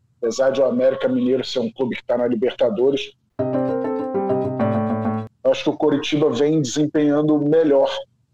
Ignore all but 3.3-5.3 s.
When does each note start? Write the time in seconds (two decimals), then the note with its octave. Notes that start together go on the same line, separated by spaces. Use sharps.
3.39 C3 D#5
3.53 C4 D5
3.69 C4 A#4
3.84 C4 A4
3.99 C4
4.14 G3
4.29 C3 D#5
4.44 C3
4.59 A2 D5
4.74 A2
4.90 A2
5.05 A2